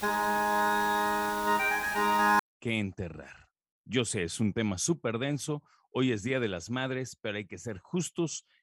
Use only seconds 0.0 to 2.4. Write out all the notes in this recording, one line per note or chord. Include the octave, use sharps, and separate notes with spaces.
G#3 D#4 G#5
A#5
G5
G#5
G#5
G#3 D#4 A#5
G#5